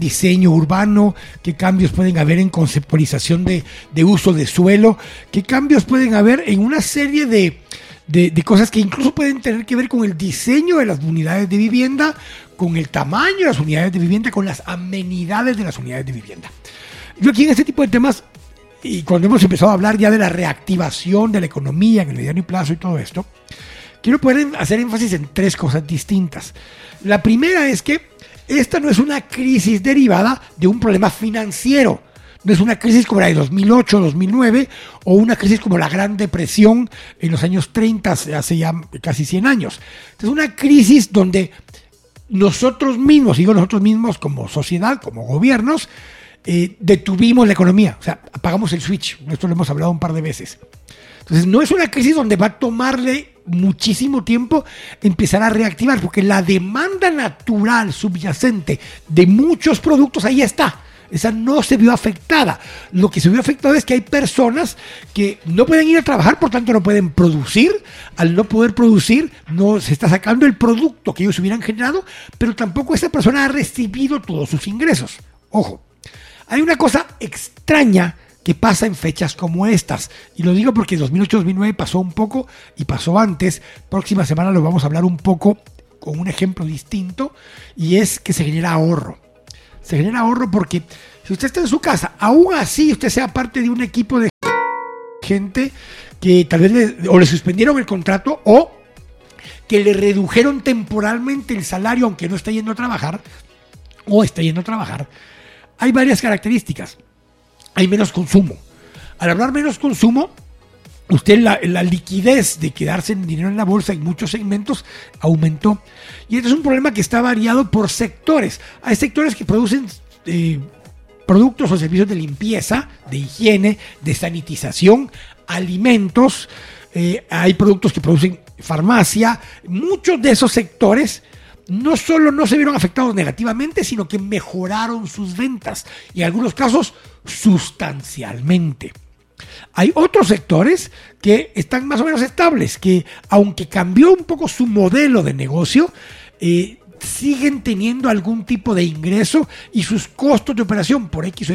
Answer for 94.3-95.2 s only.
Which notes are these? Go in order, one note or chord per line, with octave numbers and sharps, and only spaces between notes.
A#4 B4 C#5